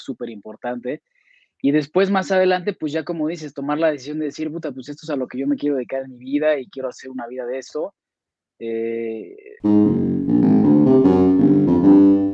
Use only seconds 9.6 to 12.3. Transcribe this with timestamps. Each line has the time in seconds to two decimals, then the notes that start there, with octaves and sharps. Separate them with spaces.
9.64 G#2
9.85 F#1
10.27 A#1
10.42 G#1
10.63 D2
10.86 C3
11.04 F#2
11.38 G1
11.66 F2
11.83 G2